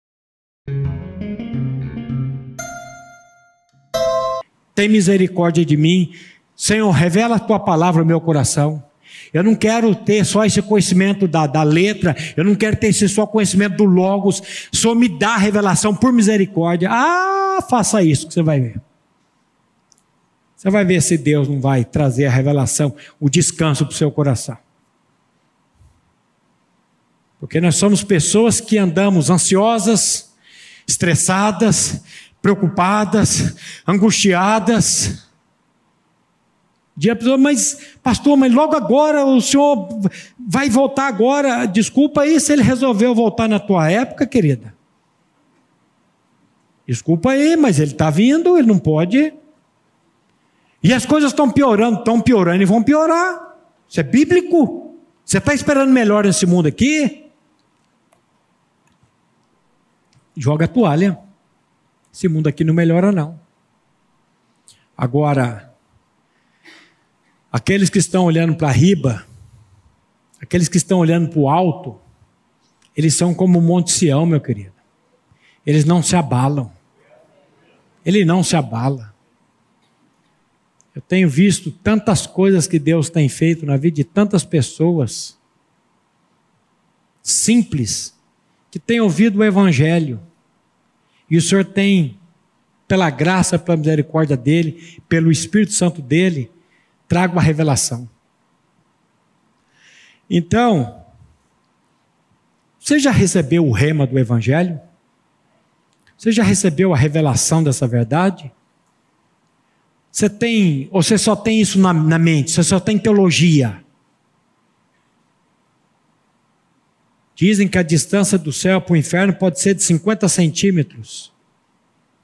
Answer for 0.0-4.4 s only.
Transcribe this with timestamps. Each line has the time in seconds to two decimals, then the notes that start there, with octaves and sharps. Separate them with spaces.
0.68 C#3
0.84 E2
1.01 F#3
1.21 G#3
1.39 A#3
1.53 C3
1.80 D2
1.96 A#3
2.09 C3
2.59 F5
3.94 C5 E5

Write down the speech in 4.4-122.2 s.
tem misericórdia de mim. Senhor, revela a tua palavra no meu coração. Eu não quero ter só esse conhecimento da, da letra, eu não quero ter esse só conhecimento do Logos. Só me dá a revelação por misericórdia. Ah, faça isso que você vai ver. Você vai ver se Deus não vai trazer a revelação, o descanso para o seu coração. Porque nós somos pessoas que andamos ansiosas, estressadas, preocupadas, angustiadas. Dia pessoa, mas pastor, mas logo agora o senhor vai voltar agora. Desculpa aí se ele resolveu voltar na tua época, querida. Desculpa aí, mas ele está vindo, ele não pode. E as coisas estão piorando, estão piorando e vão piorar. Isso é bíblico. Você está esperando melhor nesse mundo aqui? Joga a toalha. Esse mundo aqui não melhora, não. Agora, aqueles que estão olhando para riba, aqueles que estão olhando para o alto, eles são como o Monte Sião, meu querido. Eles não se abalam. Ele não se abala. Eu tenho visto tantas coisas que Deus tem feito na vida de tantas pessoas simples que têm ouvido o Evangelho e o Senhor tem, pela graça, pela misericórdia dele, pelo Espírito Santo dele, traga uma revelação. Então, você já recebeu o rema do Evangelho? Você já recebeu a revelação dessa verdade? Você tem, ou você só tem isso na, na mente, você só tem teologia? Dizem que a distância do céu para o inferno pode ser de 50 centímetros.